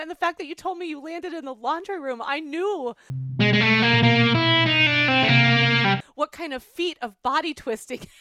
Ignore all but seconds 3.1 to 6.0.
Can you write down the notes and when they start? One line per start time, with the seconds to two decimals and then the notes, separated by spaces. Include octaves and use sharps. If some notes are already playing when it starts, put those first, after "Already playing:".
Already playing: C3
3.39 B2 G#3
3.53 G#3
3.60 A3
3.82 A#3
3.93 A#2
4.03 B2 A#3
4.35 E4
4.66 D#4
4.86 D4
5.08 C4
5.24 A3
5.28 C3 A#3
5.85 G3